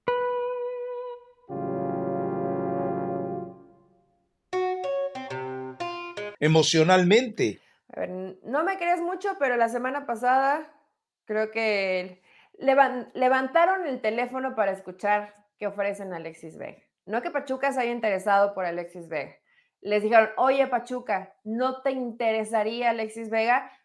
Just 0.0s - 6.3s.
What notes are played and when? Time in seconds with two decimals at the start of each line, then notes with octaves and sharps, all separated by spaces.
0.08 B4
1.50 A1 C#3 F#3 G3 F4 G4
4.53 F#4
4.84 C#5
5.15 C4
5.30 C3
5.80 F4
6.17 G#3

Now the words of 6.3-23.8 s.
emocionalmente? A ver, no me crees mucho, pero la semana pasada creo que levantaron el teléfono para escuchar qué ofrecen a Alexis Vega. No que Pachuca se haya interesado por Alexis Vega. Les dijeron, oye Pachuca, ¿no te interesaría Alexis Vega?